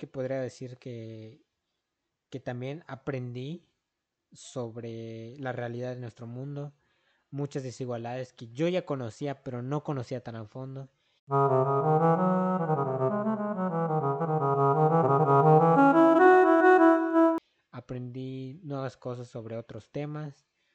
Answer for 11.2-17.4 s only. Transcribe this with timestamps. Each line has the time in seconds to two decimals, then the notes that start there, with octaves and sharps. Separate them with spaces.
11.30 C#3
11.48 C3
11.64 C#3
11.82 D#3
12.00 E3
12.17 F#3
12.59 E3
12.67 D#3
12.76 C#3
12.85 C3
12.98 C3
13.10 G#3
13.24 A3
13.36 G#3
13.54 F#3
13.70 E3
13.88 D#3
14.00 C#3
14.20 E3
14.26 D#3
14.40 C#3
14.56 C#3
14.74 D#3
14.90 E3
15.03 C3
15.08 C#3
15.19 D#3
15.25 C#3
15.42 D#3
15.60 E3
15.76 C#4
15.94 E4
16.15 E4
16.19 F#4
16.45 E4
16.62 F#4
16.79 E4
17.13 E4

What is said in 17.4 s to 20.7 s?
aprendí nuevas cosas sobre otros temas,